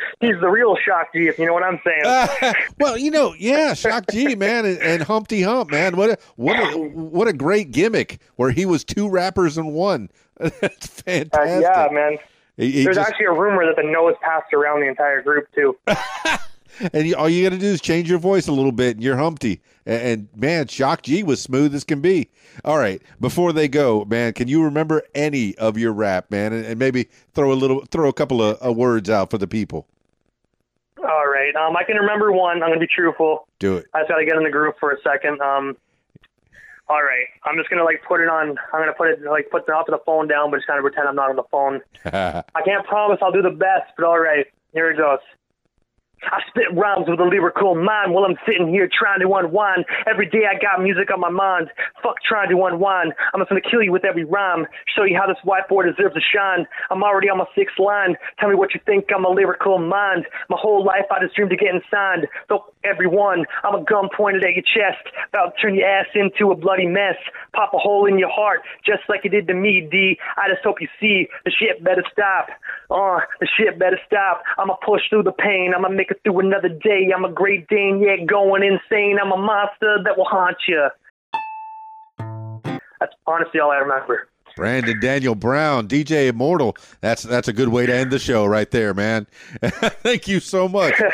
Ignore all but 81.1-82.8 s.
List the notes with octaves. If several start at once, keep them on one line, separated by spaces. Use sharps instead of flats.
A5
A2
B1 D3 F3 A3 C4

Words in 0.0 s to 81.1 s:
He's the real shock G, if you know what I'm saying. well, you know, yeah, Shock G, man, and, and Humpty Hump, man. What a what a what a great gimmick where he was two rappers in one. That's fantastic. yeah, man. He- he There's just- actually a rumor that the nose passed around the entire group too. And you, all you got to do is change your voice a little bit, and you're Humpty. And, and man, Shock G was smooth as can be. All right, before they go, man, can you remember any of your rap, man, and, and maybe throw a little, throw a couple of uh, words out for the people? All right, um, I can remember one. I'm gonna be truthful. Do it. I just gotta get in the group for a second. Um, all right, I'm just gonna like put it on. I'm gonna put it like put the off the phone down, but just kind of pretend I'm not on the phone. I can't promise I'll do the best, but all right, here it goes. I spit rhymes with a lyrical mind while I'm sitting here trying to unwind. Every day I got music on my mind. Fuck trying to unwind. I'm just gonna kill you with every rhyme. Show you how this whiteboard deserves to shine. I'm already on my sixth line. Tell me what you think. I'm a lyrical mind. My whole life I just dreamed of getting signed. So everyone, I'm a gun pointed at your chest. About to turn your ass into a bloody mess. Pop a hole in your heart, just like you did to me, D. I just hope you see the shit better stop. Uh, the shit better stop. I'ma push through the pain. I'ma make it through another day. I'm a great Dane, yeah, going insane. I'm a monster that will haunt you.